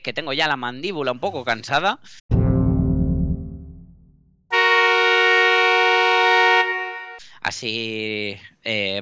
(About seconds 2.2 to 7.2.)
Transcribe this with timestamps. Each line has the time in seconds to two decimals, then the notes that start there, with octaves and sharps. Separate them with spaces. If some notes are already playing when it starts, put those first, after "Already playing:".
2.31 D1 A1 F2 C3
4.52 F#4 A#4